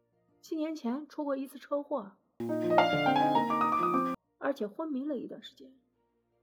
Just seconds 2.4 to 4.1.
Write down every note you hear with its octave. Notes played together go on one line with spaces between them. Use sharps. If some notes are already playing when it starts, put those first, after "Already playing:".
Already playing: A#2
D#4
F3
D#5
D4 F5
D3
C4 G5
G#5
D#4
A#3 A#5
D#4 D6
D#4 D#6
D6
F3 D#6
C4 D6